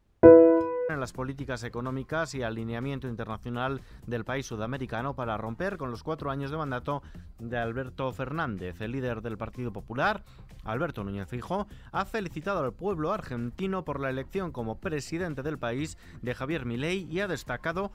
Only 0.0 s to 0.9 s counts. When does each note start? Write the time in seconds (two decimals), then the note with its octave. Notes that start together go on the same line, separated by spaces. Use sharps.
0.23 E4 B4